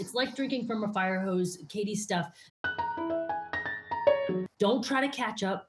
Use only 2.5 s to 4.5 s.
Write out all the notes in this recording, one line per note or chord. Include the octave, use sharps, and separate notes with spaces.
F#6
A#5
E4
E5
G#5
A#6
A6
A#5
C#5
F#3